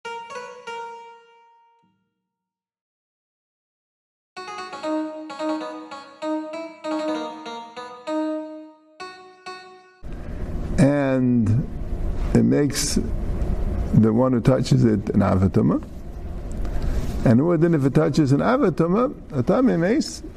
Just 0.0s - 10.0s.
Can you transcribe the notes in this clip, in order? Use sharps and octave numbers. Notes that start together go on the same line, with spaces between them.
A#4
C#5
B4
A#4
F#4
G#4
F#4
C#4
D#4
C#4
D#4
C#4
B3
C#4
D#4
E4
D#4
C#4
D#4
B3
A#3
A#3
B3
D#4
F#4
F#4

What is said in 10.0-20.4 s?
And it makes the one who touches it an Avatuma. And then if it touches an avatuma, a tame mace,